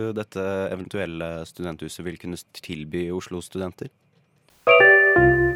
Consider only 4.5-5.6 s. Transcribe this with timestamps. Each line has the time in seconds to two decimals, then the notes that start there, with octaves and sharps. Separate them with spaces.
4.67 B4 C#5 E5 D#6 D7 F7
4.80 G4 D5 A6
5.16 C2 F4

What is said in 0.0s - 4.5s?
dette eventuelle studenthuset vil kunne tilby Oslos studenter?